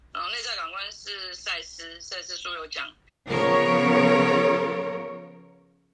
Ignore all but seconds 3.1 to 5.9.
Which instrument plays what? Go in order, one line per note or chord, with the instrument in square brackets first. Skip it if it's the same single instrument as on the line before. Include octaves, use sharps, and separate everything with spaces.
[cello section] C#3 F3 B3 A#4 C#5